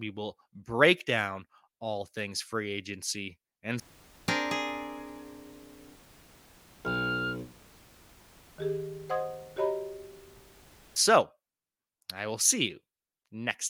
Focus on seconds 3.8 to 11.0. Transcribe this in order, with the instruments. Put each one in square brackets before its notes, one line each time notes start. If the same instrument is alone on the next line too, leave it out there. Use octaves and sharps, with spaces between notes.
[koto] C4 D4 G#4 A#4
G#4
[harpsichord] B1 [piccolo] F6
[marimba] D#3 G4 G#4
C5 D#5 F#5 C6 D#6 G#6
F#4 G4 C#5 D#5 A#5 B5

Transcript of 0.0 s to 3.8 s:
We will break down all things free agency. And